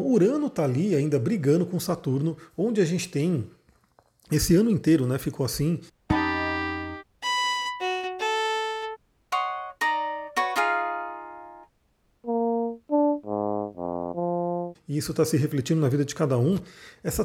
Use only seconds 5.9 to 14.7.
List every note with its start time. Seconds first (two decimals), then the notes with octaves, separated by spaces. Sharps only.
6.10 F2 C#4 D#4 G4 F#5 A5 B5
7.22 B5
7.80 F#4
8.19 A4
9.32 C#5 D#5 F#5 C6
9.81 D#4 D5 A#5
10.36 F#4 B4 C#5
10.56 D#4 F4 G#4 F5
12.26 A#3
12.91 D4
13.26 G#2
13.77 F2
14.14 F3